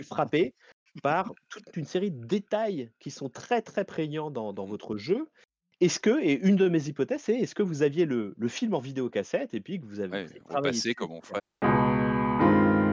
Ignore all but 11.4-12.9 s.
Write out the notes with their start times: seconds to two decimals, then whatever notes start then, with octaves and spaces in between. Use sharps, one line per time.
11.62 C#2 B2 G#3
12.39 G2 D#3 G#3 C4 F4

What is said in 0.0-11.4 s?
frappé par toute une série de détails qui sont très, très prégnants dans, dans votre jeu. Est-ce que, et une de mes hypothèses, c'est est-ce que vous aviez le, le, film en vidéocassette et puis que vous avez ouais, passé comme on ferait.